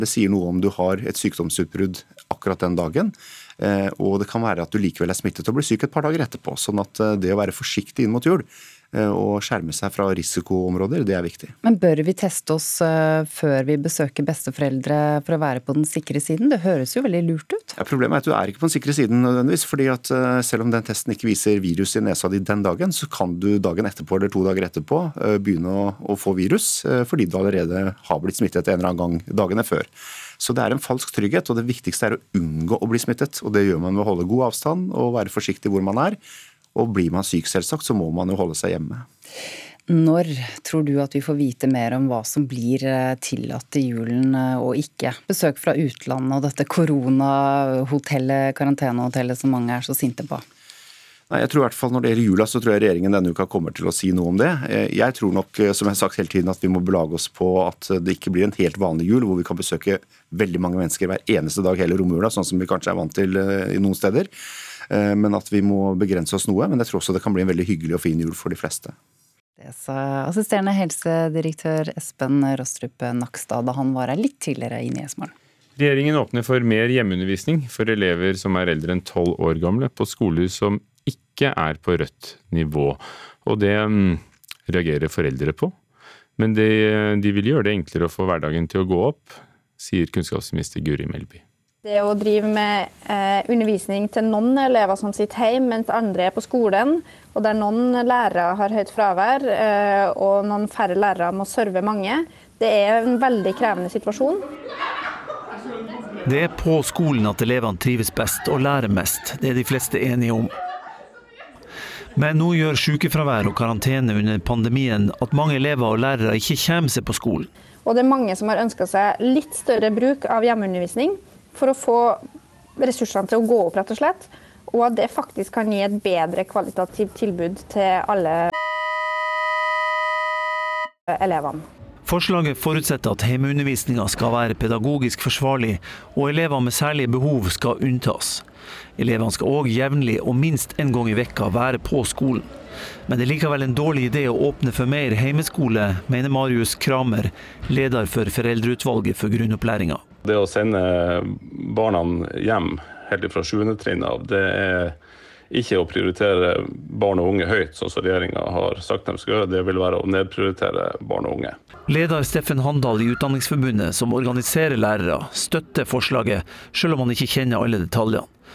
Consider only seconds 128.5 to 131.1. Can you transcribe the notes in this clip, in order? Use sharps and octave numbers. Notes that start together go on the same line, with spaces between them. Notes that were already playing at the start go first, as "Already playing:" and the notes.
D#5 B5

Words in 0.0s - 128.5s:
Det sier noe om du har et sykdomsutbrudd akkurat den dagen. Eh, og det kan være at du likevel er smittet og blir syk et par dager etterpå. Sånn at det å være forsiktig inn mot jul og eh, skjerme seg fra risikoområder, det er viktig. Men bør vi teste oss eh, før vi besøker besteforeldre for å være på den sikre siden? Det høres jo veldig lurt ut. Ja, problemet er at du er ikke på den sikre siden nødvendigvis. fordi at eh, selv om den testen ikke viser virus i nesa di den dagen, så kan du dagen etterpå eller to dager etterpå begynne å, å få virus fordi du allerede har blitt smittet en eller annen gang dagene før. Så det er en falsk trygghet, og det viktigste er å unngå å bli smittet. Og det gjør man ved å holde god avstand og være forsiktig hvor man er. Og blir man syk, selvsagt, så må man jo holde seg hjemme. Når tror du at vi får vite mer om hva som blir eh, tillatt i julen eh, og ikke? Besøk fra utlandet og dette koronahotellet, karantenehotellet som mange er så sinte på? Nei, jeg tror i hvert fall Når det gjelder jula, så tror jeg regjeringen denne uka kommer til å si noe om det. Eh, jeg tror nok, som jeg har sagt hele tiden, at vi må belage oss på at det ikke blir en helt vanlig jul, hvor vi kan besøke veldig mange mennesker hver eneste dag hele romjula, sånn som vi kanskje er vant til i noen steder. Men at vi må begrense oss noe. Men jeg tror også det kan bli en veldig hyggelig og fin jul for de fleste. Det sa assisterende helsedirektør Espen Rostrup Nakstad da han var her litt tidligere i Esmorgen. Regjeringen åpner for mer hjemmeundervisning for elever som er eldre enn tolv år gamle, på skoler som ikke er på rødt nivå. Og det um, reagerer foreldre på. Men de, de vil gjøre det enklere å få hverdagen til å gå opp, sier kunnskapsminister Guri Melby. Det å drive med eh, undervisning til noen elever som sitter hjemme, mens andre er på skolen, og der noen lærere har høyt fravær eh, og noen færre lærere må serve mange, det er en veldig krevende situasjon. Det er på skolen at elevene trives best og lærer mest. Det er de fleste enige om. Men nå gjør sykefravær og karantene under pandemien at mange elever og lærere ikke kommer seg på skolen. Og det er mange som har ønska seg litt større bruk av hjemmeundervisning for å få ressursene til å gå opp, rett og slett. Og at det faktisk kan gi et bedre kvalitativt tilbud til alle